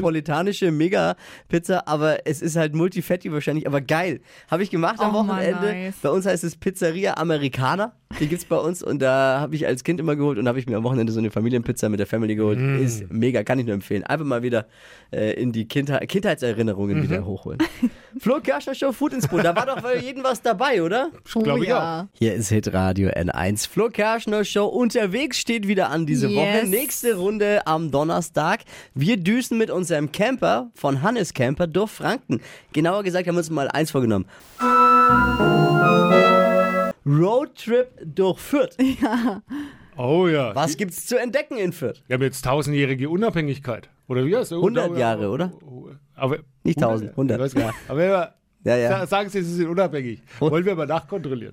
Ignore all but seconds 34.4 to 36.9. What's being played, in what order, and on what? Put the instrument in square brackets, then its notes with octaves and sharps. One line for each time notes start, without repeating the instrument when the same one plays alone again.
[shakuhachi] B3 [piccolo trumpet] E6
[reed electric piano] C2 [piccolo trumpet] F6
[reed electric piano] D3 D#3 G#3 [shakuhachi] F4
[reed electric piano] F3 A3 [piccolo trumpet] D#6
[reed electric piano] F#3 A#3 [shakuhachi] C#5 [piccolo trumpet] E5
[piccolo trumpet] E5